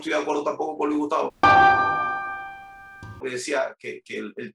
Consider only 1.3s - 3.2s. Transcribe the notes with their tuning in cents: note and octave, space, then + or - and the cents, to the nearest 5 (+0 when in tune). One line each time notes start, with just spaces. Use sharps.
G5 +0 D6 +20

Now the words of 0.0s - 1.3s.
estoy de acuerdo tampoco con Luis Gustavo,